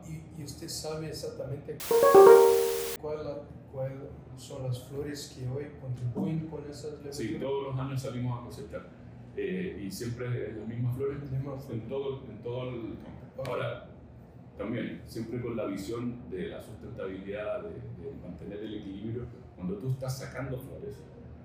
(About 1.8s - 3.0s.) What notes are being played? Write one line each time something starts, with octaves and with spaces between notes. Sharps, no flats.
A#4
C#5
G4
A#4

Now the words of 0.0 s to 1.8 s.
¿Y, y usted sabe exactamente